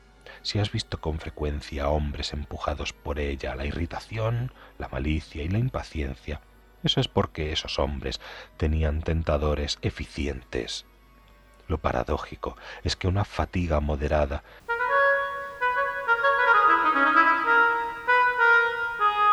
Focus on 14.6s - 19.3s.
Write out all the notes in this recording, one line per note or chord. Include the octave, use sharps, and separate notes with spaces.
A#4
B4
C#5
B4
C#5
A#4
C#5
B4
A#4
G#4
E4
D#4
C#4
D#4
E4
E4
A#4
B4
A#4
G#4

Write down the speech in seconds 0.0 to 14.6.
Si has visto con frecuencia hombres empujados por ella a la irritación, la malicia y la impaciencia, eso es porque esos hombres tenían tentadores eficientes. Lo paradójico es que una fatiga moderada